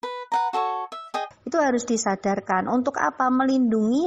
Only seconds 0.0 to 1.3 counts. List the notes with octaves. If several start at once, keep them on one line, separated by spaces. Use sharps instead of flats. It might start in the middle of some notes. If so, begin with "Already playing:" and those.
B4
B4 F#5 A#5
F#4 A4 C#5 C#6
E5
G#4 D#5 G5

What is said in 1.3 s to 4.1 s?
itu harus disadarkan. Untuk apa? Melindungi